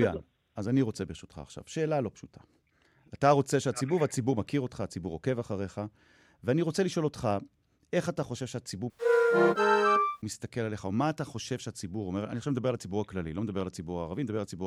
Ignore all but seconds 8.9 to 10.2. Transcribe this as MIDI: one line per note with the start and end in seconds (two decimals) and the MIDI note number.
9.01 9.51 70
9.01 9.27 71
9.33 9.51 52
9.33 9.51 55
9.33 9.51 65
9.33 9.51 89
9.56 9.95 56
9.56 10.01 68
9.56 9.81 70
9.56 9.81 81
9.56 9.95 88
9.56 9.95 91
9.83 10.10 86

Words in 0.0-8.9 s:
מצוין. אז אני רוצה ברשותך עכשיו, שאלה לא פשוטה. אתה רוצה שהציבור, והציבור מכיר אותך, הציבור עוקב אחריך, ואני רוצה לשאול אותך, איך אתה חושב שהציבור